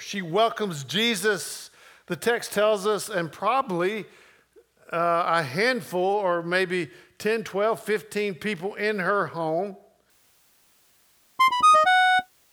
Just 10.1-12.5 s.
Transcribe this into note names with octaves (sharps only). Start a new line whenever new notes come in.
C6
B5
D#6
D#5
F#5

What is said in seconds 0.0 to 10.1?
She welcomes Jesus, the text tells us, and probably uh, a handful or maybe 10, 12, 15 people in her home.